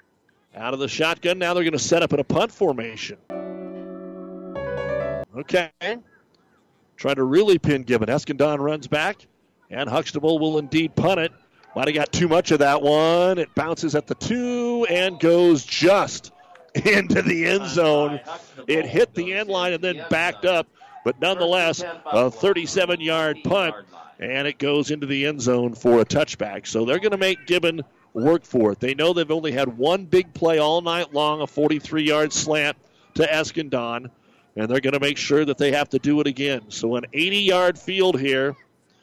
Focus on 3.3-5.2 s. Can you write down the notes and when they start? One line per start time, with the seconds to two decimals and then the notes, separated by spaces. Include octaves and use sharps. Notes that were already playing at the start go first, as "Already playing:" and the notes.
Already playing: F#3 C#4 E4 D5 E5 F#5
4.55 D2 C#3 G3 C#5
4.66 B4
4.77 C#5
4.89 D5
5.00 E5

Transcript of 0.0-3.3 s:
Out of the shotgun, now they're going to set up in a punt formation.